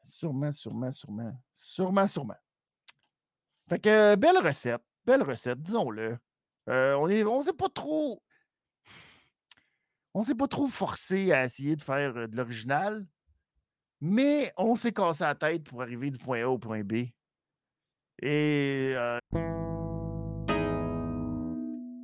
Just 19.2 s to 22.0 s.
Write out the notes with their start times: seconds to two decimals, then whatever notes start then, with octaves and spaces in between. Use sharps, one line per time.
19.33 G#1 E3
20.48 E2 D#4 E4 G#4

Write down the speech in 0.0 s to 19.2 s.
sûrement, sûrement, sûrement, sûrement, sûrement. Fait que, belle recette, belle recette, disons-le. Euh, on ne on s'est pas trop. On s'est pas trop forcé à essayer de faire euh, de l'original, mais on s'est cassé la tête pour arriver du point A au point B. Et